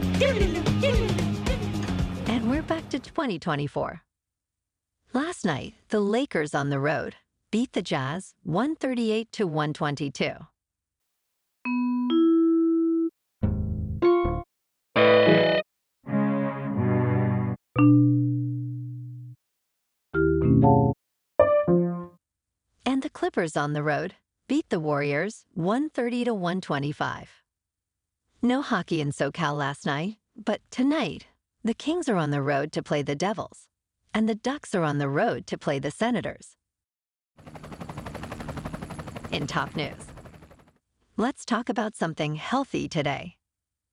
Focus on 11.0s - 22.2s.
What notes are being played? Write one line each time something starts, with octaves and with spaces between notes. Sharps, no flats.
B3
E4
F1 D#2 G#2
F4 C#6
D1
A2 B4 D5 D#5
E3 F#3 G#4
C#3 G#3
G2 B2
B2 D4
D#2 D#3 E4 G4 F6
F#2 B2 D#3 A3 C4 C#4
G#4 C#5 F5 F#5 A5
D5
F3